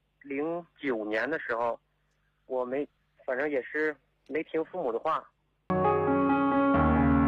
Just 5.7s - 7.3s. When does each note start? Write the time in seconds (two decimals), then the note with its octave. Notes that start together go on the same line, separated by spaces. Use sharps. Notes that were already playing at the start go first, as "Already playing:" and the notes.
Already playing: F#2 D#3 F#3
5.84 G#4
6.07 C#4
6.29 C#4
6.51 C#4
6.74 D#2
6.96 C#3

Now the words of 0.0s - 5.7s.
零九年的时候，我没，反正也是没听父母的话，